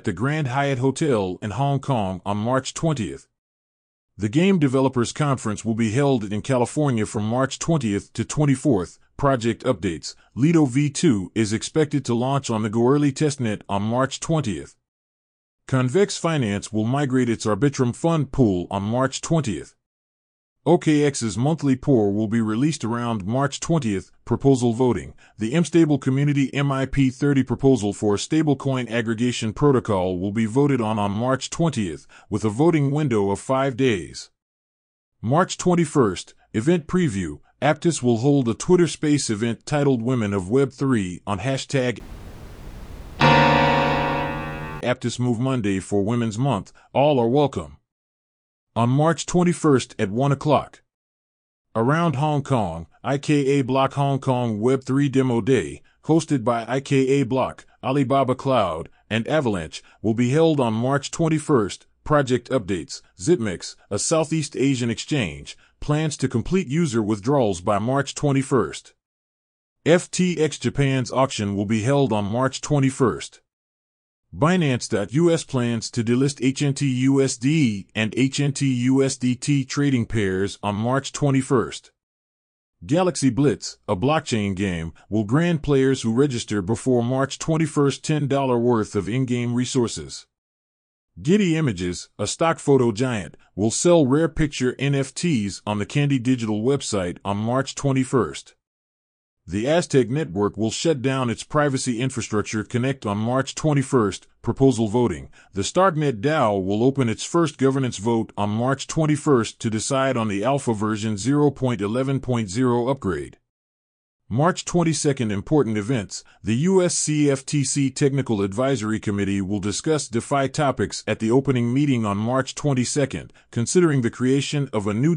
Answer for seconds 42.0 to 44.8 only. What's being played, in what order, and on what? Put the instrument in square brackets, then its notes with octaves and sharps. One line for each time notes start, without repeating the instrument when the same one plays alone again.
[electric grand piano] D#2 [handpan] D3 C5 [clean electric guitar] A#3 D4 [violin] B3 C#4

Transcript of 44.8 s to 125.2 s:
Aptos Move Monday for Women's Month. All are welcome. On March 21st at 1 o'clock. Around Hong Kong, IKA Block Hong Kong Web3 Demo Day, hosted by IKA Block, Alibaba Cloud, and Avalanche, will be held on March 21st. Project updates. Zipmex, a Southeast Asian exchange, plans to complete user withdrawals by March 21st. FTX Japan's auction will be held on March 21st. Binance.us plans to delist HNTUSD and HNTUSDT trading pairs on March 21st. Galaxy Blitz, a blockchain game, will grant players who register before March 21st $10 worth of in-game resources. Getty Images, a stock photo giant, will sell rare picture NFTs on the Candy Digital website on March 21st. The Aztec network will shut down its privacy infrastructure connect on March 21st. Proposal voting. The Starknet DAO will open its first governance vote on March 21st to decide on the alpha version 0.11.0 upgrade. March 22nd Important events. The U.S. CFTC Technical Advisory Committee will discuss DeFi topics at the opening meeting on March 22nd, considering the creation of a new